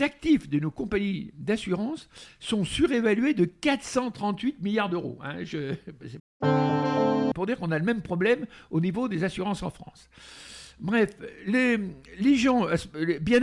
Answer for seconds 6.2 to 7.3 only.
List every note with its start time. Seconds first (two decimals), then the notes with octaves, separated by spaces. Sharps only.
6.42 D3 C4
6.69 D3
6.82 C4
6.97 A3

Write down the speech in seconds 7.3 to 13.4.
pour dire qu'on a le même problème au niveau des assurances en France. Bref, les, gens bien